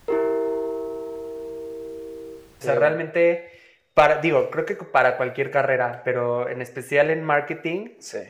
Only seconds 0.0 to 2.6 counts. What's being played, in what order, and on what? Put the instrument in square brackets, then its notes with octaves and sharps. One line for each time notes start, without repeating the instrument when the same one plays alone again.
[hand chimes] E4 G4 A#4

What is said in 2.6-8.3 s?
sea, realmente, para, digo, creo que para cualquier carrera, pero en especial en marketing, Sí.